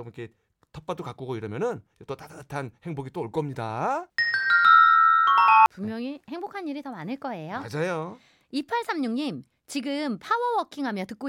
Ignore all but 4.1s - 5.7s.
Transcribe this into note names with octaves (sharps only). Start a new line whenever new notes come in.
A#6
G6
F6
E6
C#6
A#5
A5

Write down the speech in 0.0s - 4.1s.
이렇게 텃밭도 가꾸고 이러면은 또 따뜻한 행복이 또올 겁니다.